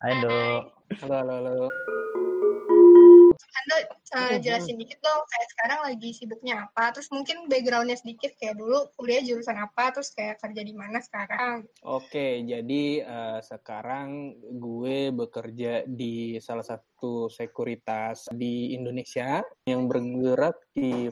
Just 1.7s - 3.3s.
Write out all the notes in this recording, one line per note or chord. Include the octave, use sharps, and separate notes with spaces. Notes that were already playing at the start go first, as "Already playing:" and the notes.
Already playing: C5
A4
F#4
G#4
F4
F4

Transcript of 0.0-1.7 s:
Hai, Dok. Halo, halo, halo.